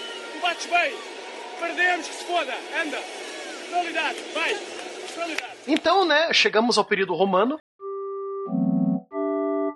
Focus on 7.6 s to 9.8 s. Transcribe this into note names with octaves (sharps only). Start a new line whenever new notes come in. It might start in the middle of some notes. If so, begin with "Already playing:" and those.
G4
E3 F#3 A3 B3 C4
D4 G4 E5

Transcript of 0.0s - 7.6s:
Tu bates bem, perdemos que se foda, anda. Qualidade, vai, qualidade. Então, né, chegamos ao período romano.